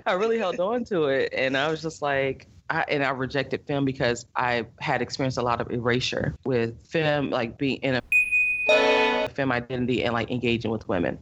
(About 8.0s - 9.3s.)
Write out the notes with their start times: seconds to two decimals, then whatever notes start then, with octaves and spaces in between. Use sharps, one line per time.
8.12 D#7
8.69 B3 C#4 A4 D#5